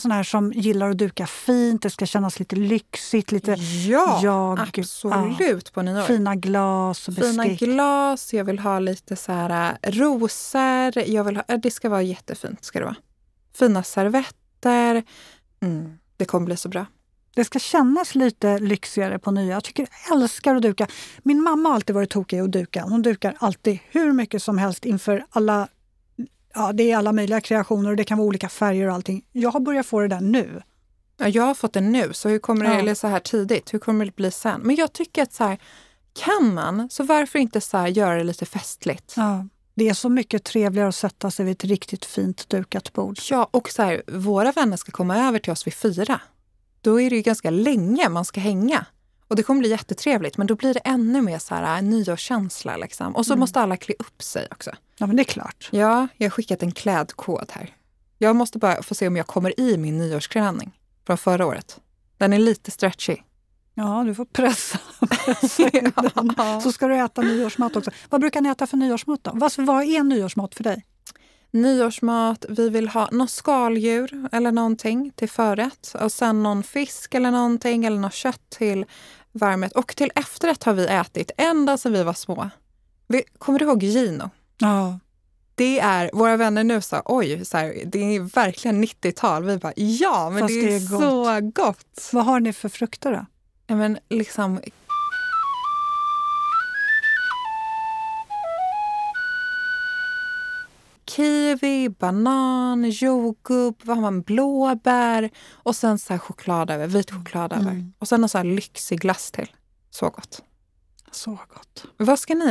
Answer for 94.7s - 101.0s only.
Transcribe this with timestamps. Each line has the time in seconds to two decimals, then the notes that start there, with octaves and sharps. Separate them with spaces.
94.89 D6
95.11 F#6
95.32 E6
95.42 C#6
95.53 B5
95.64 D6
96.52 E6
96.59 F#6
96.74 G#6
96.88 A6
97.02 A6
97.16 F#6
97.30 B5
97.44 A5
98.29 G#5
98.43 E5
98.58 F#5
98.71 G#5
99.14 F#6